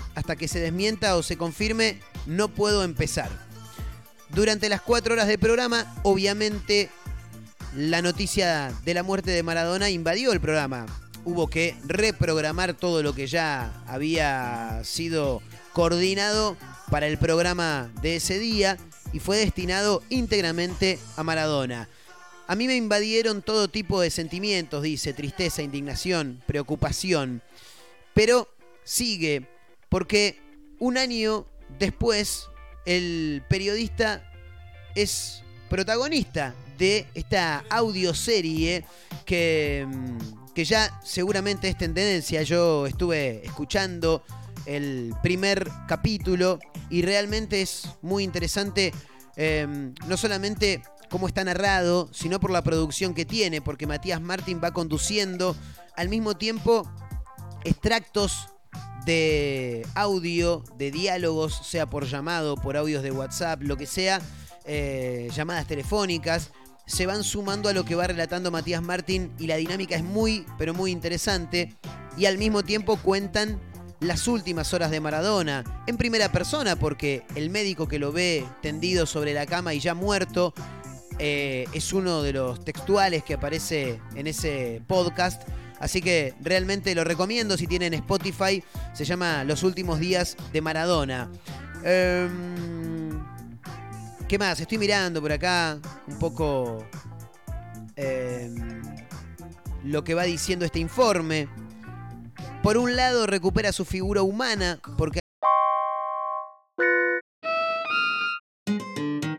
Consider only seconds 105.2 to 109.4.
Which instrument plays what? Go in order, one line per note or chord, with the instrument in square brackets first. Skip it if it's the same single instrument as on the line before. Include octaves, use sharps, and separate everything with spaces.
[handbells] D#5 G5 C6 C#6
F4 B4 F#6 A6 A#6 C#7
[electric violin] E5
D#6 F6
[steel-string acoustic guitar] G#3
C5
D3
D#3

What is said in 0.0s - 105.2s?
hasta que se desmienta o se confirme, no puedo empezar. Durante las cuatro horas de programa, obviamente, la noticia de la muerte de Maradona invadió el programa. Hubo que reprogramar todo lo que ya había sido coordinado para el programa de ese día y fue destinado íntegramente a Maradona. A mí me invadieron todo tipo de sentimientos, dice, tristeza, indignación, preocupación. Pero sigue, porque un año después el periodista es protagonista de esta audioserie que, mm, que ya seguramente es tendencia. Yo estuve escuchando el primer capítulo y realmente es muy interesante, eh, no solamente cómo está narrado, sino por la producción que tiene, porque Matías Martín va conduciendo al mismo tiempo extractos de audio, de diálogos, sea por llamado, por audios de WhatsApp, lo que sea, eh, llamadas telefónicas, se van sumando a lo que va relatando Matías Martín y la dinámica es muy, pero muy interesante y al mismo tiempo cuentan las últimas horas de Maradona en primera persona porque el médico que lo ve tendido sobre la cama y ya muerto eh, es uno de los textuales que aparece en ese podcast. Así que realmente lo recomiendo si tienen Spotify. Se llama Los últimos días de Maradona. Em, ¿Qué más? Estoy mirando por acá un poco em, lo que va diciendo este informe. Por un lado recupera su figura humana porque